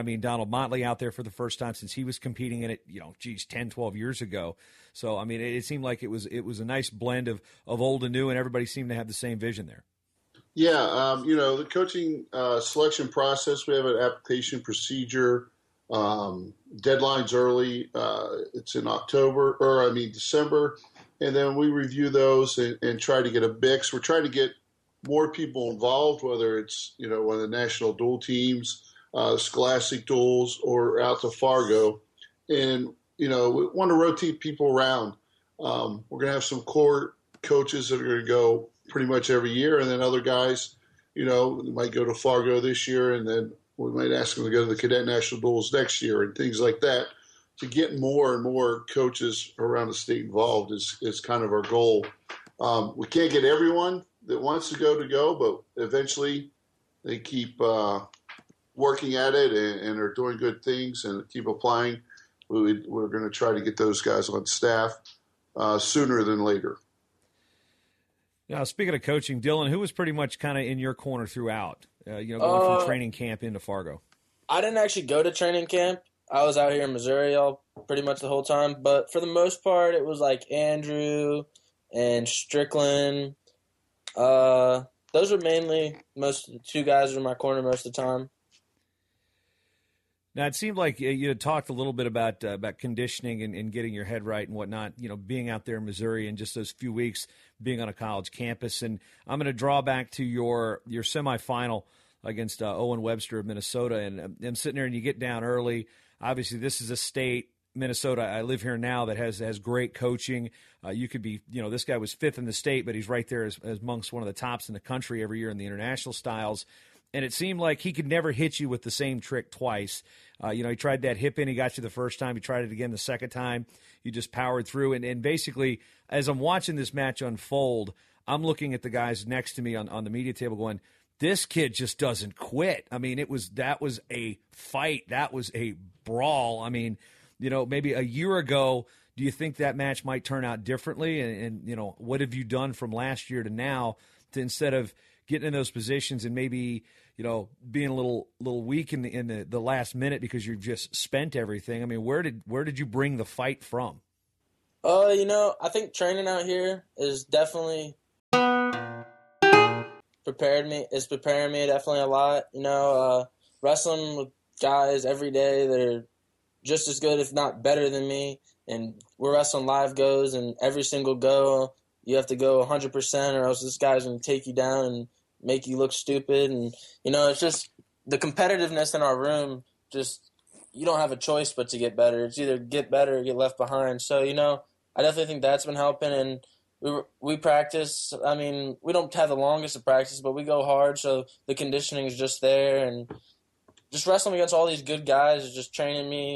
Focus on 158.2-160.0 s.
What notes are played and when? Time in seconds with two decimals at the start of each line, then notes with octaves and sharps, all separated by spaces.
158.33 B3
158.73 A#2
159.42 G4
159.52 A#2 G#4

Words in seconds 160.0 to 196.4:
prepared me. It's preparing me definitely a lot. You know, uh, wrestling with guys every day that are just as good, if not better than me, and we're wrestling live goes, and every single go you have to go 100% or else this guy's going to take you down and make you look stupid, and you know, it's just the competitiveness in our room. Just you don't have a choice but to get better. It's either get better or get left behind. So you know, I definitely think that's been helping, and we we practice. I mean, we don't have the longest of practice, but we go hard, so the conditioning is just there, and just wrestling against all these good guys is just training me.